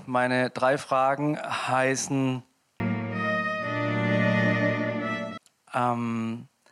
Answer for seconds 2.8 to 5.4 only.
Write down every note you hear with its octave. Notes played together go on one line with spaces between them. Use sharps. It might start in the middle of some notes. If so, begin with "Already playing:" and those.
Already playing: A2 F#3 A#3
D#5
A#2 F#3 A3 D4
D#5
E5